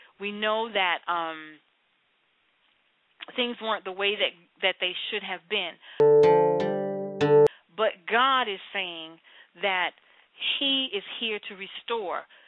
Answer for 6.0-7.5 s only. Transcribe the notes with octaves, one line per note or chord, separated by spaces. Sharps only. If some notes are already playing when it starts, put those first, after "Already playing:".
Already playing: D3
F3
G3
D3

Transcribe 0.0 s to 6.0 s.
We know that um, things weren't the way that that they should have been,